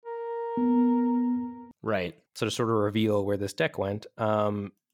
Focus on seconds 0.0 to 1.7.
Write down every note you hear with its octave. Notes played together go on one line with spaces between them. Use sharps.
A#4
B3